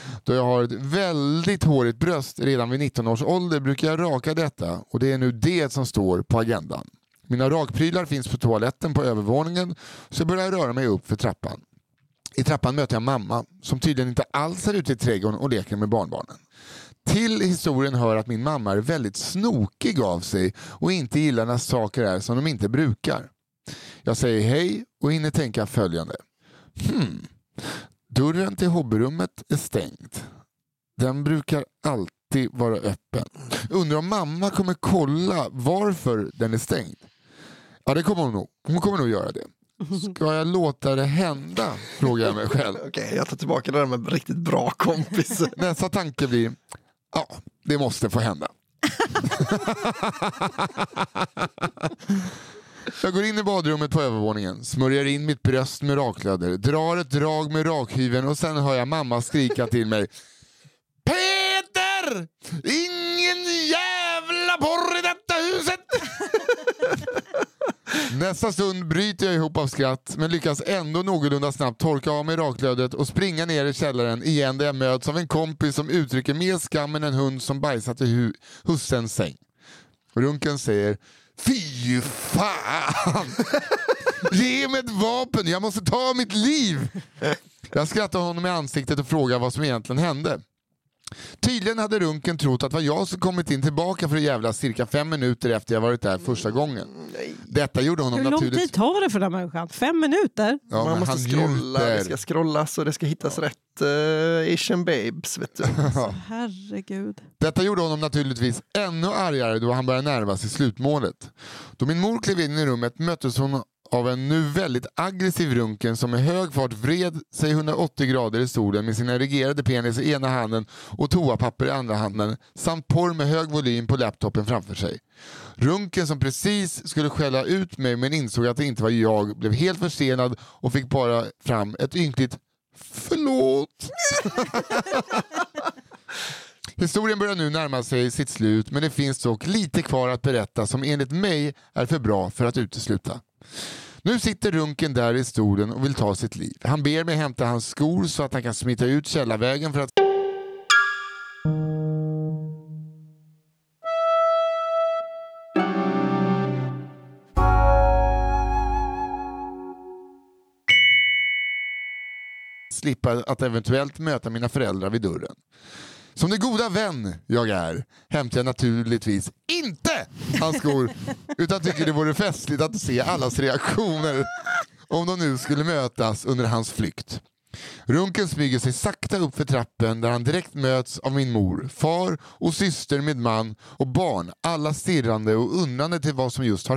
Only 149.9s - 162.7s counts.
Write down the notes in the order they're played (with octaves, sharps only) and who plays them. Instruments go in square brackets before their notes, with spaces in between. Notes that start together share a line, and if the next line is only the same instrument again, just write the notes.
[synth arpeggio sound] G4
D6 F6 G#6
[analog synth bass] D#3
[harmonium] E5
[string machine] C3 D4 [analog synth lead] F#3 [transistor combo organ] G3 [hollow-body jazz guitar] E4 F#5
[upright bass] G#1 D#2 [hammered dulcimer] F#3 C#4 A#4 [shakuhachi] G#5
[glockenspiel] B6 C#7 F#7